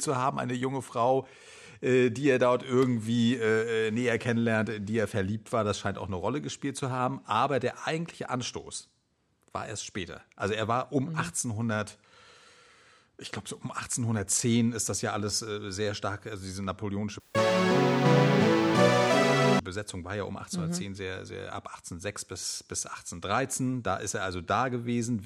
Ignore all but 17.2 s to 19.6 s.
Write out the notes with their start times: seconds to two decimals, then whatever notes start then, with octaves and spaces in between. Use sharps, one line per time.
17.35 A2 F#3 A3 C#5
17.70 C#3 F#3 B3
18.05 C#3 E3 G3 B3
18.40 A2 E3 A3
18.75 B2 F#3 B3 D5
19.09 C#3 G3 B3 E5